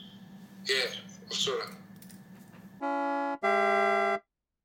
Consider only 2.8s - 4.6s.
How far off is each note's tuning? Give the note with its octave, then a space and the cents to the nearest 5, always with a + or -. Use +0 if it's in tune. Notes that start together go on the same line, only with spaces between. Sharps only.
C#4 +25 E4 +40
G#3 +0 G4 +15 F5 -45